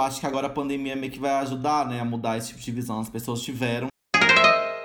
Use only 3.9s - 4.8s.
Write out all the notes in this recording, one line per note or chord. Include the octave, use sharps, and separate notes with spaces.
G#4
A#4
C5
E5
D#5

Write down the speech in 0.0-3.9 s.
acho que agora a pandemia meio que vai ajudar, né, a mudar esse tipo de visão. As pessoas tiveram